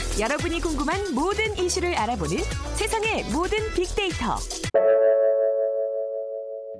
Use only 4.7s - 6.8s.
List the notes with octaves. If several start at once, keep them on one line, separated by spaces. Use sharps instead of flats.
A4 C#5 E5